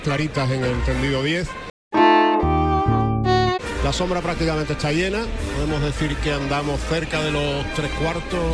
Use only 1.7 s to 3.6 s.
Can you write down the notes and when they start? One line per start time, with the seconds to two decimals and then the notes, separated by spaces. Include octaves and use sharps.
1.94 A3 D#4 F4
2.43 D#2 G4
2.86 D1 A2 C#4
3.25 F#4